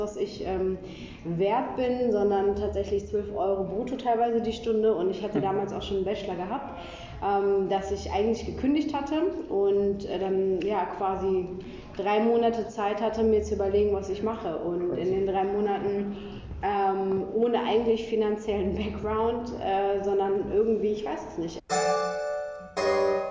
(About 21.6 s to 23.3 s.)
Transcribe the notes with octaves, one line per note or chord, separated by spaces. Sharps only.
A4 C5 D5 F#5 G#5 A5
G2 C#5 D#5 C6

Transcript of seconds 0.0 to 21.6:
was ich ähm, wert bin, sondern tatsächlich 12 Euro brutto teilweise die Stunde und ich hatte damals auch schon einen Bachelor gehabt, ähm, dass ich eigentlich gekündigt hatte und äh, dann ja quasi drei Monate Zeit hatte, mir zu überlegen, was ich mache. Und in den drei Monaten ähm, ohne eigentlich finanziellen Background, äh, sondern irgendwie, ich weiß es nicht.